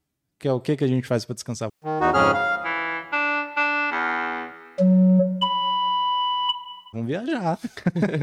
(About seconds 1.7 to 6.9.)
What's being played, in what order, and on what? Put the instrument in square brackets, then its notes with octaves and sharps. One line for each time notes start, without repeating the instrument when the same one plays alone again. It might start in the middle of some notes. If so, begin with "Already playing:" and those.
[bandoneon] D#3
E2 D#4 F#4
F2 G#2 C#3 C#4 G#4 F6
F5
[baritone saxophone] E3
D4
D4
E2
[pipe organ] F#3
B5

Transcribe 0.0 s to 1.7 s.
Que é o que que a gente faz para descansar?